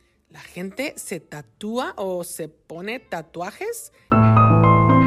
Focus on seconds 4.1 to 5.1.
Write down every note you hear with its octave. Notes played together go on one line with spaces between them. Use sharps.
A2 E6
D#6
E3
C6
C4 C6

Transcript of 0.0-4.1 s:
La gente se tatúa o se pone tatuajes